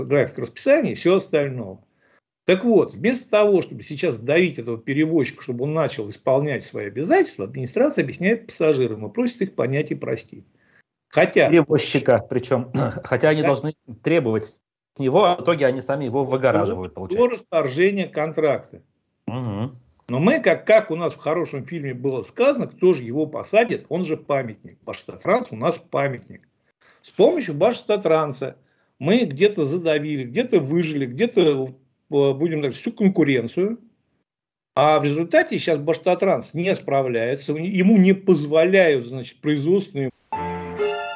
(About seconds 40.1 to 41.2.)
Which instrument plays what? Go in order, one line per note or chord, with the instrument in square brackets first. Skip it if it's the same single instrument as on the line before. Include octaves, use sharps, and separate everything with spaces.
[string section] F2 D3 [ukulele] A5
[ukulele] G#4 D5 F5 [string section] A5 F6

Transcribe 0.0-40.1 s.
графика расписания и все остальное. Так вот, вместо того, чтобы сейчас давить этого перевозчика, чтобы он начал исполнять свои обязательства, администрация объясняет пассажирам и просит их понять и простить. Хотя... Перевозчика, причем, хотя они да? должны требовать с него, а в итоге они сами его выгораживают, получается. До расторжения контракта. Угу. Но мы, как, как у нас в хорошем фильме было сказано, кто же его посадит, он же памятник. Баштатранс у нас памятник. С помощью Баштатранса мы где-то задавили, где-то выжили, где-то, э, будем так, всю конкуренцию. А в результате сейчас Баштатранс не справляется, ему не позволяют значит, производственные